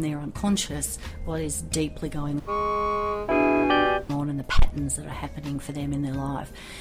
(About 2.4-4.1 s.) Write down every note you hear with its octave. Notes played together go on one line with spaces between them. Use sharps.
G#3 C#6
B2 D4 E4 G#4 G#5
G4 D5 G6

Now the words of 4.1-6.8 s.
on and the patterns that are happening for them in their life.